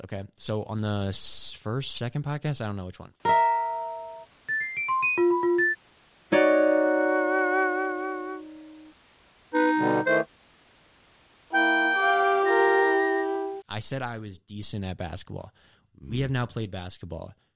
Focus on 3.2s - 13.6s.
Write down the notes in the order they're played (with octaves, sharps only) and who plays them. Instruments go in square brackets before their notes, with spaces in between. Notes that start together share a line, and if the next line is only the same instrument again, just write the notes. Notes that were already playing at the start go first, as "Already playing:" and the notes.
[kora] A#4 E5
[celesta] A6
C7
D7
C6
D#7
F4
B5
F4
A6
[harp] D#4 C#5 D5 [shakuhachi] F#4
[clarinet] D#4 [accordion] B4
[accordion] B2 D3 G3
[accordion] D#3 E3 A3 [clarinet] C5
[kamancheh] A#3 E4 [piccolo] G5
[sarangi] G4 [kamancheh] F5 D6
[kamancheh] F4 A#4 [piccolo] A#6
[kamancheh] E4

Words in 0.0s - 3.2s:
Okay, so on the first, second podcast, I don't know which one.